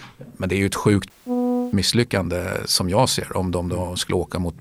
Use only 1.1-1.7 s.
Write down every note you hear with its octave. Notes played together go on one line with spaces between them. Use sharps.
B3